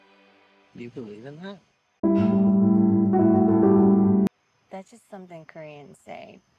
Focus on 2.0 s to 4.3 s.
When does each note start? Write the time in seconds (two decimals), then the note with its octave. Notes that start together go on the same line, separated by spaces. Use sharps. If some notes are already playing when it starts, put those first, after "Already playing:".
2.03 G3 E4
2.17 A2
2.32 G3
2.47 G3
2.61 A2
2.76 A2
2.90 A2
3.04 A2
3.13 F#4
3.19 A2 E4
3.34 A2 F#4
3.48 A2 A4
3.63 G3 G4
3.77 G3 F#4
3.92 G3
4.06 A2